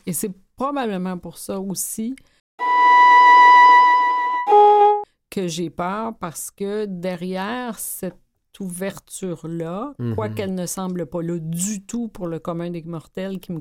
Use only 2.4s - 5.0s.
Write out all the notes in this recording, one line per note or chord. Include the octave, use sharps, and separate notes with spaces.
B5
G#4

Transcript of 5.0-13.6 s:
que j'ai peur parce que derrière cette ouverture-là, mhm. quoiqu'elle ne semble pas là du tout pour le commun des mortels qui ne me